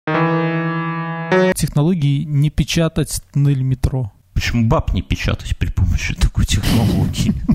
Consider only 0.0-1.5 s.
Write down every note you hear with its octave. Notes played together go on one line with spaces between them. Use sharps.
D#3
E3
F#3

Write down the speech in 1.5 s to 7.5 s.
технологии не печатать туннель метро? Почему баб не печатать при помощи такой технологии?